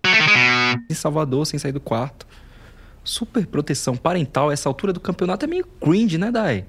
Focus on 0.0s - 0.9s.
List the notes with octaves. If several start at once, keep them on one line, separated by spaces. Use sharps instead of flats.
F#3
A3
D#3
G#3
B2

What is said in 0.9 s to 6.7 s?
em Salvador sem sair do quarto. Super proteção parental, essa altura do campeonato é meio cringe, né, Dai?